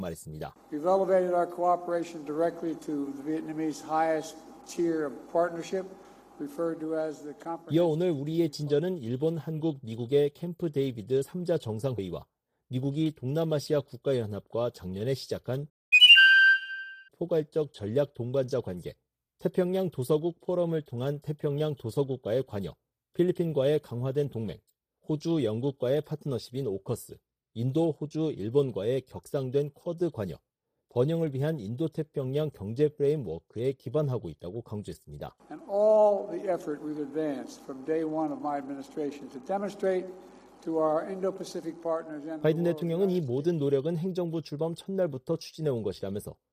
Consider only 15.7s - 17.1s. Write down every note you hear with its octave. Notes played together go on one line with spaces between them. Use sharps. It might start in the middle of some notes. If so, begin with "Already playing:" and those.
D#7
F#7
F7
G6